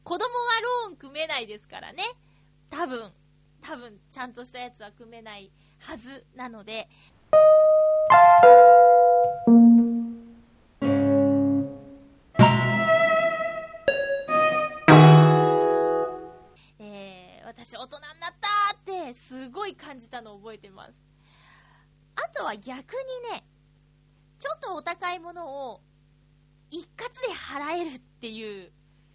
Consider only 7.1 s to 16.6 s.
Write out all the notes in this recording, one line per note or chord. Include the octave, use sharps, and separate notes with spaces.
D#5
F5 A5 C6
B4 F5
A#3
G#2 C#3 C#4
B2 G#3 E5 A#5
C#5
D#5
D#3 E3 F#4 G#4